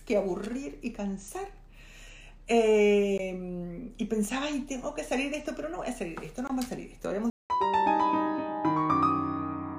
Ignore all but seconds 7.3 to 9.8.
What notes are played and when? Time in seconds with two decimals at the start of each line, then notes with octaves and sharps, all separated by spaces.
7.50 B5
7.60 G3 A#5
7.74 A5
7.86 D#4 G#5
8.00 B5
8.13 D#4
8.38 D#4
8.65 D#3 B5
8.76 C#6
8.90 F#2 D6
9.03 D#6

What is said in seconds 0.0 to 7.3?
que aburrir y cansar. Eh, y pensaba, y tengo que salir de esto, pero no voy a salir de esto, no vamos a salir de esto. Habíamos